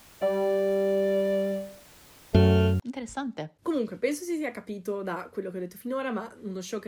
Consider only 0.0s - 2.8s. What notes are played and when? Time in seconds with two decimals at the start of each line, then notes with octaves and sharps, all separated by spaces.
0.22 G3 D5
2.34 F#2 A3 F6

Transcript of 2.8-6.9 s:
Interessante. Comunque, penso si sia capito da quello che ho detto finora, ma uno show che